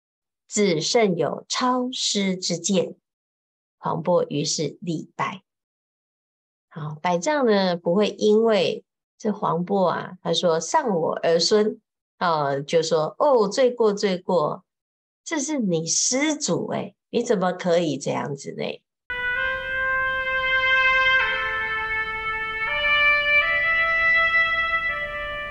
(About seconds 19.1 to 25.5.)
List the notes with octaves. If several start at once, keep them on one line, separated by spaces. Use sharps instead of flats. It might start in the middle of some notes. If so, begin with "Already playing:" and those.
Already playing: B4
C5
A4
D5
E5
D5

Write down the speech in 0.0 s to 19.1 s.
子甚有超师之见。”黄檗于是礼拜。好，百丈呢不会因为这黄檗啊，他说丧我儿孙，啊，就说哦，罪过罪过，这是你师祖诶，你怎么可以这样子呢？